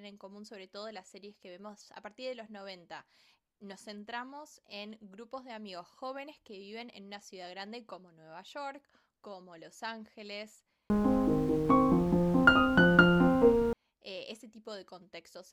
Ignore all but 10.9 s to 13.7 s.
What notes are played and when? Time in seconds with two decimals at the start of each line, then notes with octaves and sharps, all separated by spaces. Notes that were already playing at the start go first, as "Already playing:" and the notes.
Already playing: G#3
11.05 C4
11.27 D#3
11.49 D#3
11.69 C4 C#6
11.92 F3
12.12 F3
12.34 C4
12.47 F6
12.56 C4 D#6
12.77 F3 F#6
12.98 F3 F6
13.20 C4
13.42 A#3